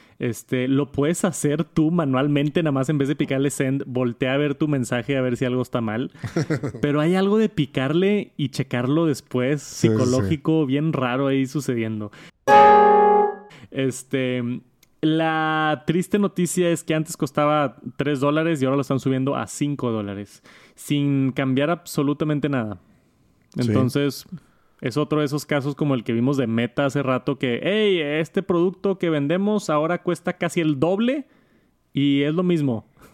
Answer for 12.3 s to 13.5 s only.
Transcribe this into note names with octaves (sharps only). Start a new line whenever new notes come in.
G3 A#3 G4 G#4 C#5